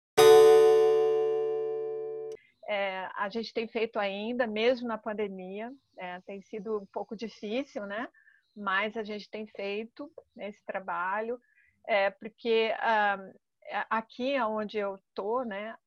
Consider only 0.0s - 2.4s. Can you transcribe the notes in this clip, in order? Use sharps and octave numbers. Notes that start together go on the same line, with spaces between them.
D3 F#4 D#6